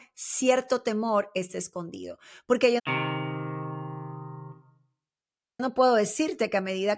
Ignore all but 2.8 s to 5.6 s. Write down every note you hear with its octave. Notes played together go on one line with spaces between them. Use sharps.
C3 D#3